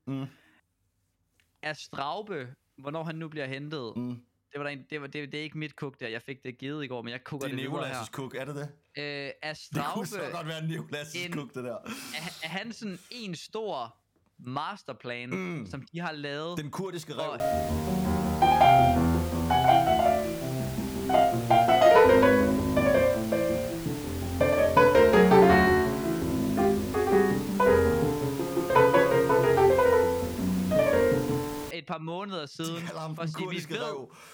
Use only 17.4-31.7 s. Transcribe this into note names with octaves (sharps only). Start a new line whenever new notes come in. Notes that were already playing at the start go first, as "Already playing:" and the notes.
Already playing: C#3 D#5 F5
D#2
D#2
F#3
D#2
D#2
F3 G5
G#5
C3 F5 G5
E1
E2
F3
E2
C3 F#5 G#5
F#5
E3 F5 G5
D2 E5 F#5
F5
D2 D5 E5
E3
C3
C2
C2
C2
F#5
F3 D#5 F5
A#2
A#2 F5 G5
F3 E5 F#5
D#5 F5
F3 A#4
A4 B4
G#1 A#4 C5
G#2 B4 C#5
G#1
G#1
A#1 D5
C#5
A#1 C5 D5
A2
E3 C5 D5
A#1
E3
D3
F1
F2
D3 C5 D5
D5
F1 C#5 D#5
D3 B4 C#5
D2 A#4 C5
F#3 G#4 A#4
C#3 G4 A4
F4
D2 F#4
D2
C#3
E3
G#1
G#2
G#1 F4 G4
G#1
G#1 F#4 G#4
G4
G3 F#4 G#4
D3
G3
B4
F1 G#4 A#4
D#2
D3
C#3
F3
F3
C5
C#3 A4 B4
F3 B4 C#5
C#3 A#4 C5
C3 A4 B4
G#4 A#4
F2
G4 A4
F3 C5
B4
F2 A#4
A4 B4
F3
G1
F#2
G1
D#5
D3 D5
C#5
G1 A#4 C5
D3
D3